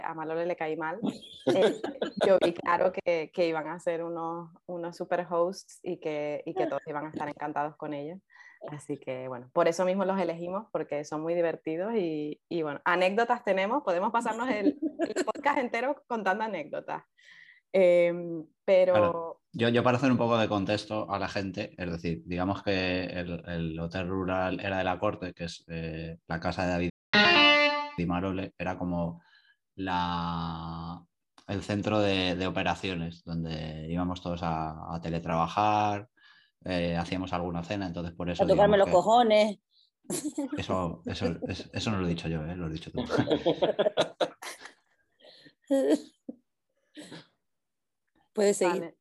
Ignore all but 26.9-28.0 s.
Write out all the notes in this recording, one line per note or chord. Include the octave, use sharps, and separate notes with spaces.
G#3
F4
D4